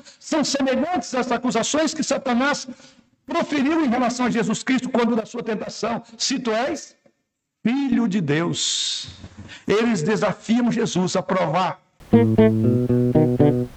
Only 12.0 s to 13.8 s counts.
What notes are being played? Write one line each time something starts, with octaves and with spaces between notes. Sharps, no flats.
A2 A#3
A2 A3
B2
B2
B2 D#3
B2 D3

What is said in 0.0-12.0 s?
são semelhantes às acusações que Satanás proferiu em relação a Jesus Cristo quando da sua tentação. Se tu és filho de Deus, eles desafiam Jesus a provar